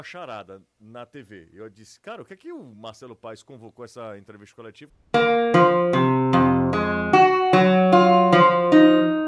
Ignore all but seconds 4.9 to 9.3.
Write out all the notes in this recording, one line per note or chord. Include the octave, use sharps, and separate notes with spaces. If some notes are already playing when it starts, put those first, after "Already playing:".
A#3
F3
C3
F2
G#3
F#4
F#3
F4
F3
D#4